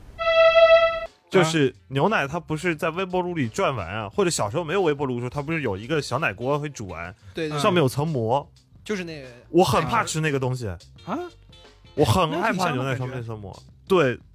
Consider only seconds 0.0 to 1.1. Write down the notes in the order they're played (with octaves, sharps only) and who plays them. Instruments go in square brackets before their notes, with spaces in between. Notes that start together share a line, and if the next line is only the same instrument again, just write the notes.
[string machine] E5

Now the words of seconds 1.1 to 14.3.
就是牛奶它不是在微波炉里转完啊，或者小时候没有微波炉的时候，它不是有一个小奶锅会煮完，对对，上面有层膜，就是那个，我很怕吃那个东西，啊，我很害怕牛奶上面那层膜，对，